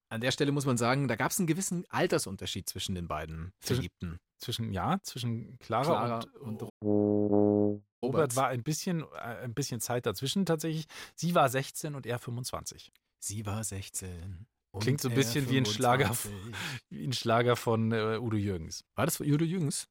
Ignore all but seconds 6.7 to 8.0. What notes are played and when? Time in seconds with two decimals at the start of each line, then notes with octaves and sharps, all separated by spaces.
6.84 G#2
7.29 G#2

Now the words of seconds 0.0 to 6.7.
An der Stelle muss man sagen, da gab es einen gewissen Altersunterschied zwischen den beiden Verliebten zwischen ja zwischen Clara, Clara und, und, Robert.